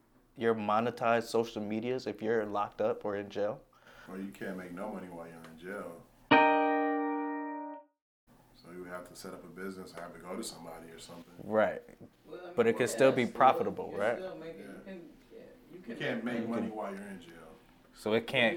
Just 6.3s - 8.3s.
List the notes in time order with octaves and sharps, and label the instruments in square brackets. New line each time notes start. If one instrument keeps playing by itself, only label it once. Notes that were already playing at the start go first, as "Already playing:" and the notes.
[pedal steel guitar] D4 A#4 D#5 G5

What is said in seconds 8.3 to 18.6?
So you have to set up a business, have to go to somebody or something. Right. Well, I mean, But it could yeah, still be still- profitable, you can right? still make it- You can, yeah, you You can can't make money. money while you're in jail. So it can't.